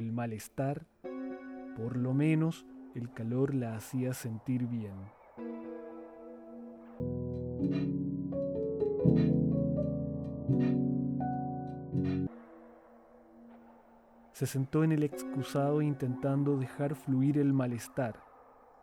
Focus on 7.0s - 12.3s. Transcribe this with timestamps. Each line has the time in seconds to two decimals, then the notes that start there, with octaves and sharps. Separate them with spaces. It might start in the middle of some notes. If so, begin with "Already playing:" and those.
Already playing: E2 B2 F#3 B4
7.59 D3 F#3 C#4
8.32 C#5
8.55 A4
8.80 G#4
8.99 B4
9.04 E2 C#3 E3 G#3 B3 A4
9.28 B4
9.52 C#5
9.76 D5
10.48 C#3 F#3 B3
11.20 F#5
11.92 F#2 C#3 F#3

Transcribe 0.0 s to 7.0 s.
el malestar, por lo menos el calor la hacía sentir bien.